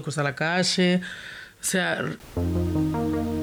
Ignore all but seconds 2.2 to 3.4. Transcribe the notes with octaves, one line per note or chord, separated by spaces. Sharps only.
F2 D#4
F2
D#3 D#4
A#3
A#3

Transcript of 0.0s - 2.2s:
a cruzar la calle. O sea,